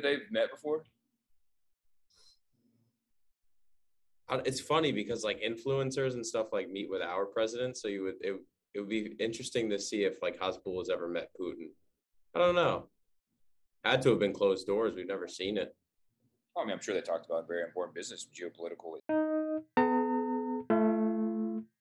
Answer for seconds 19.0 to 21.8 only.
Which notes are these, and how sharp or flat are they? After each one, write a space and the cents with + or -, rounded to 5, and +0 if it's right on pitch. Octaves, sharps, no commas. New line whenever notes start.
D#4 +0 D#5 +0
B3 +30 G#4 +45 A#5 -40
A3 -10 F4 -45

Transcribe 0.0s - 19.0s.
they've met before? It's funny because like influencers and stuff like meet with our president, so you would it, it would be interesting to see if like Hasbulla has ever met Putin. I don't know. Had to have been closed doors. We've never seen it. I mean, I'm sure they talked about very important business, geopolitical